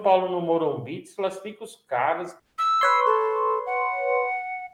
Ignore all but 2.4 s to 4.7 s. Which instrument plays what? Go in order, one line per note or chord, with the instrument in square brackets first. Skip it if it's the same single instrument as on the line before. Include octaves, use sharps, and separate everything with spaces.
[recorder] E6
[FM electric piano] B4 C#5 C6
[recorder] A4
F#5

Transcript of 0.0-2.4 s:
Paulo no Morumbi, classifica os caras,